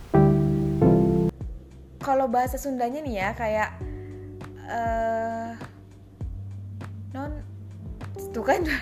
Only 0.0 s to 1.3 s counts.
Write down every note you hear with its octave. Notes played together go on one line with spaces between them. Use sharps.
D2 D3 G3 E4 G4
C2 C3 E3 G3 F4 A4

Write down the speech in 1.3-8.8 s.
Kalau bahasa Sundanya nih ya kayak uh, non itu kan